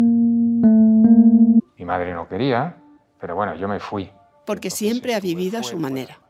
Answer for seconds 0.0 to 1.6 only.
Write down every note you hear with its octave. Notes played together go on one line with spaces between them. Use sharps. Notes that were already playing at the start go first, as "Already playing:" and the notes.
Already playing: A#3
A3
A#3